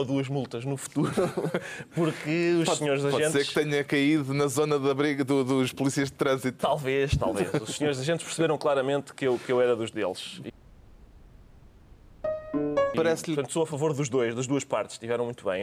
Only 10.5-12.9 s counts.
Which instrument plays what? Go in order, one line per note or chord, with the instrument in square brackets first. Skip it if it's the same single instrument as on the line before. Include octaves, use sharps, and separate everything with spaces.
[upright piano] D#5
D3
C#5